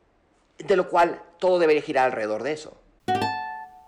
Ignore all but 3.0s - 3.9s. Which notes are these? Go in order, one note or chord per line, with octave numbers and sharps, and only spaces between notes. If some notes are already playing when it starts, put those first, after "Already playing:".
F#4
G4
A5